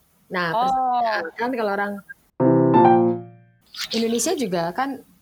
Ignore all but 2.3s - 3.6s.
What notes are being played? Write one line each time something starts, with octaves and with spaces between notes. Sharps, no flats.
C3 E3
A#2 F3 A5
G5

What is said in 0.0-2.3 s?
Nah, Oh. kan kalau orang